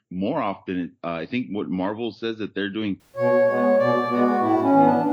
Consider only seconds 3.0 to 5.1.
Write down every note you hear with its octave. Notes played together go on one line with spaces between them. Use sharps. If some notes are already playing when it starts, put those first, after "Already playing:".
B2 C#5
G#3 B3 C#5
B2 D5
G#3 B3 F#4
A2 E4
C#4
E3 B3
D4